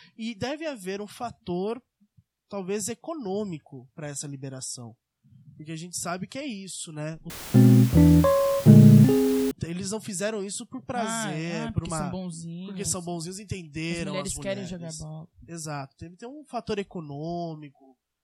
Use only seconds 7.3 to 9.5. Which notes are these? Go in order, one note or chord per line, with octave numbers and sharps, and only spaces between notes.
B2 G#3 C4
E2 E3 D4
C#5 C6
A#2 D3 G#3 A3
C4 G#4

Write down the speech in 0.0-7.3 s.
E deve haver um fator, talvez econômico, para essa liberação. Porque a gente sabe que é isso, né?